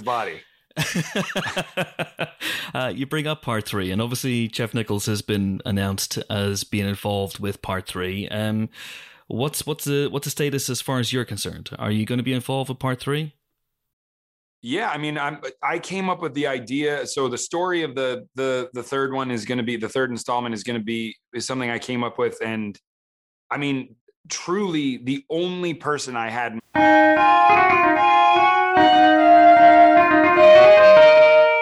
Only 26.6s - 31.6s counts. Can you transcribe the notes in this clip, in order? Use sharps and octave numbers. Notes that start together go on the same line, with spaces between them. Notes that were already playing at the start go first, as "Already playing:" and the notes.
D#4 G#5
F4 G#5
G#4
F#4
F4
D#4
F4 G#5
F#4
D#4 F#5
D#4
F5
D#4
F4
D#4
F4
F4 D#5
F#4
G#4
C5 D#5
A#4
A#4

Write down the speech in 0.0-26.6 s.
body. uh, you bring up part three, and obviously Jeff Nichols has been announced as being involved with part three. Um, what's what's the what's the status as far as you're concerned? Are you going to be involved with part three? Yeah, I mean, I'm I came up with the idea. So the story of the the the third one is going to be the third installment is going to be is something I came up with, and I mean, truly, the only person I had in